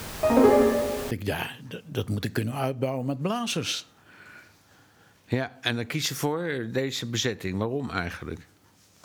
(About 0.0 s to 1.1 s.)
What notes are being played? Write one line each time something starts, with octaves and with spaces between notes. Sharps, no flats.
D#5
A#3
C4
G#4
D5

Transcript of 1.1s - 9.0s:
ik, ja, dat, moet ik kunnen uitbouwen met blazers. ja, en dan kies je voor deze bezetting. Waarom eigenlijk?